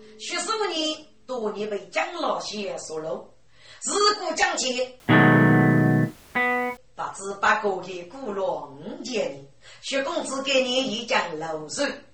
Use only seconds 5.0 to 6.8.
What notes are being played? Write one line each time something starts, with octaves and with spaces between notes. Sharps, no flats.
B2 D#3 F#3 G#3 A3
B3